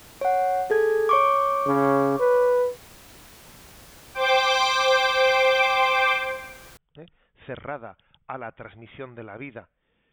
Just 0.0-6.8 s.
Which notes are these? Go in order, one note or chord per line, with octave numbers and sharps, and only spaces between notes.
C#5 F#5
G#4 A4 G#6
C#5 C#6 D6
C#3
B4
C5 G5 D6